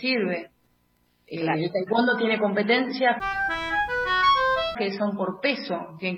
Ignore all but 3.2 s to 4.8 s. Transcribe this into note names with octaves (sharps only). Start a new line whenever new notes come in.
G4
G5
E4
G#5
B4
F#4
C#6
C5
E5